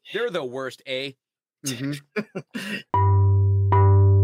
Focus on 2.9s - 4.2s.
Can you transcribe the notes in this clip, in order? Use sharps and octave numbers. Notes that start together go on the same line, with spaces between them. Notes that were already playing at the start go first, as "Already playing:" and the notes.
G2
G2